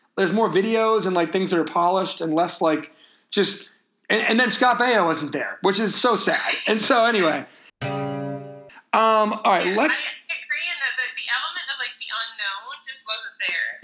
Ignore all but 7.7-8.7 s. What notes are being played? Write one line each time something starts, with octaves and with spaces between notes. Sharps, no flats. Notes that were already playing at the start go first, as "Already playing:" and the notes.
C#3 G3